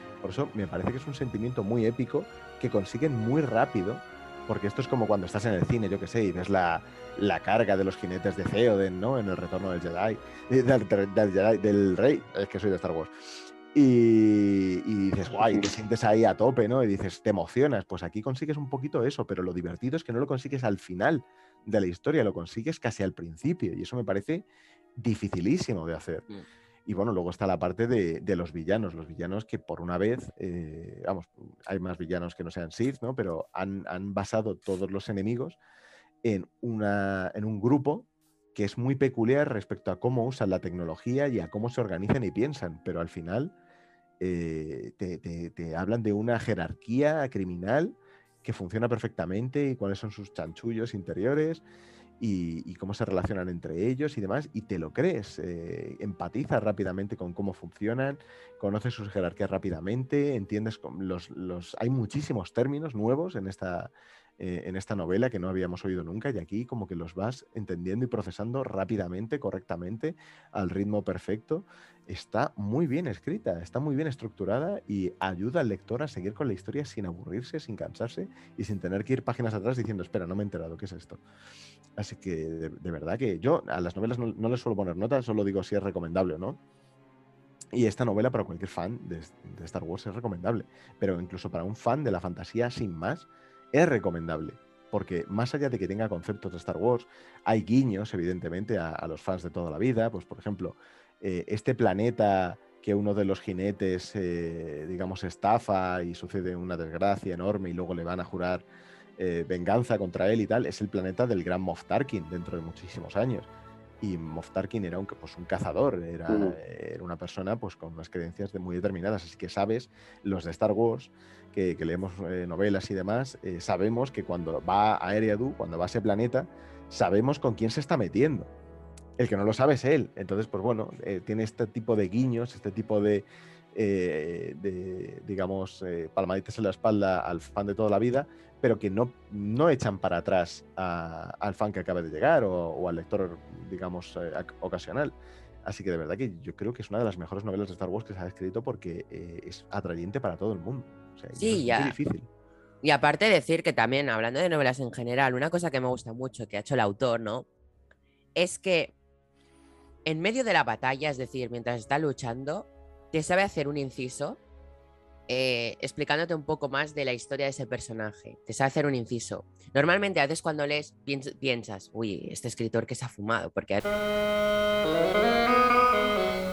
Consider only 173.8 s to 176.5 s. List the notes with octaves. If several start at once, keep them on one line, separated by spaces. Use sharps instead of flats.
G#3
D#3
E3
F#3
G#3
A#3
B3
B3
G#3
F#3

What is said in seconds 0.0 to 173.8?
Por eso me parece que es un sentimiento muy épico que consiguen muy rápido, porque esto es como cuando estás en el cine, yo que sé, y ves la, la carga de los jinetes de Theoden, ¿no? En el retorno del Jedi, eh, del, del, rey, es que soy de Star Wars. Y, y, dices, guay, te sientes ahí a tope, ¿no? Y dices, te emocionas. Pues aquí consigues un poquito eso, pero lo divertido es que no lo consigues al final de la historia, lo consigues casi al principio y eso me parece dificilísimo de hacer. Mm. Y bueno, luego está la parte de, los villanos, los villanos que por una vez, eh, vamos, hay más villanos que no sean Sith, ¿no? Pero han, basado todos los enemigos en, una, en un grupo que es muy peculiar respecto a cómo usan la tecnología y a cómo se organizan y piensan, pero al final eh, te, hablan de una jerarquía criminal que funciona perfectamente y cuáles son sus chanchullos interiores y, cómo se relacionan entre ellos y demás, y te lo crees, eh, empatizas rápidamente con cómo funcionan, conoces sus jerarquías rápidamente, entiendes los, los... Hay muchísimos términos nuevos en esta, eh, en esta novela que no habíamos oído nunca y aquí como que los vas entendiendo y procesando rápidamente, correctamente, al ritmo perfecto. Está muy bien escrita, está muy bien estructurada y ayuda al lector a seguir con la historia sin aburrirse, sin cansarse y sin tener que ir páginas atrás diciendo, espera, no me he enterado, ¿qué es esto? Así que de, verdad que yo a las novelas no, les suelo poner notas, solo digo si es recomendable o no. Y esta novela para cualquier fan de, de, Star Wars es recomendable, pero incluso para un fan de la fantasía sin más, es recomendable. Porque más allá de que tenga conceptos de Star Wars, hay guiños, evidentemente, a, los fans de toda la vida. Pues, por ejemplo, eh, este planeta que uno de los jinetes, eh, digamos, estafa y sucede una desgracia enorme y luego le van a jurar eh, venganza contra él y tal, es el planeta del gran Moff Tarkin dentro de muchísimos años. Y Moff Tarkin era un, pues, un cazador, era, era, una persona pues, con unas creencias de muy determinadas. Así que sabes, los de Star Wars, que, leemos eh, novelas y demás, eh, sabemos que cuando va a Eriadu, cuando va a ese planeta, sabemos con quién se está metiendo. El que no lo sabe es él. Entonces, pues bueno, eh, tiene este tipo de guiños, este tipo de, de digamos, palmaditas en la espalda al fan de toda la vida, pero que no, no echan para atrás al fan que acaba de llegar o, o al lector, digamos, ocasional. Así que de verdad que yo creo que es una de las mejores novelas de Star Wars que se ha escrito porque es atrayente para todo el mundo sí, ya. difícil. Y aparte decir que también, hablando de novelas en general, una cosa que me gusta mucho que ha hecho el autor, ¿no? Es que en medio de la batalla, es decir, mientras está luchando, te sabe hacer un inciso eh, explicándote un poco más de la historia de ese personaje. Te sabe hacer un inciso. Normalmente a veces cuando lees piensas, uy, este escritor que se ha fumado, porque a